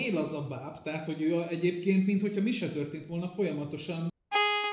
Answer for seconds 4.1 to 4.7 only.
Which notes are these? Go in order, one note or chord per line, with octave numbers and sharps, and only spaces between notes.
G#4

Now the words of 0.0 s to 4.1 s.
él az a báb, tehát hogy ő a- egyébként, mintha mi se történt volna, folyamatosan